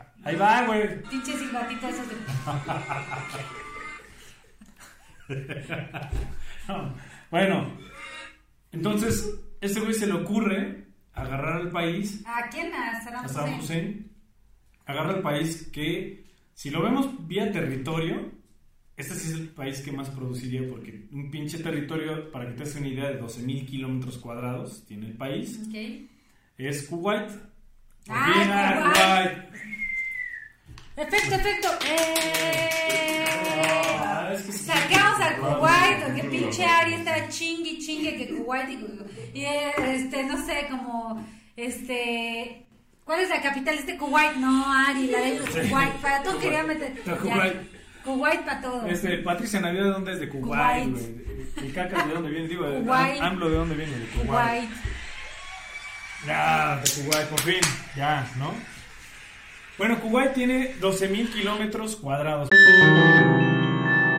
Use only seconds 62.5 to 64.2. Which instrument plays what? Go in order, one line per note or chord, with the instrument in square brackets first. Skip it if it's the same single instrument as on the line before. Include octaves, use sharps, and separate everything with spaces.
[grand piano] G3 [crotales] A6
[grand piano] F#3
[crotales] G7
[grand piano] D#3
[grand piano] E3 [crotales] G7
[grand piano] C3 [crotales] A6
[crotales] E7
G7
A6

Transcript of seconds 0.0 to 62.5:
Ahí va, güey. pinche silbatito esos de... Bueno, entonces, este güey se le ocurre agarrar al país, ¿A quién? A Saddam a Saddam Hussein. Agarra al país que, si lo vemos vía territorio, este sí es el país que más produciría, porque un pinche territorio, para que te des una idea, de 12.000 kilómetros cuadrados tiene el país, Ok. es Kuwait. ¡Ay, Bien, ah, Kuwait! Kuwait. Efecto, efecto. ¡Eh! Sacamos al Kuwait, porque pinche Ari estaba chingue chingue que Kuwait y, y, este, no sé, como este. ¿Cuál es la capital este Kuwait? No, Ari, la de Kuwait. Para todo quería meter. Kuwait. Kuwait para todo. Este, Patricia Navidad, ¿de dónde es? De Kuwait, güey. El caca, ¿de dónde viene? Digo, de- Kuwait. AMLO, ¿de dónde viene? De Kuwait. Kuwait. Ya, de Kuwait, por fin. Ya, ¿no? Bueno, Kuwait tiene 12.000 kilómetros cuadrados.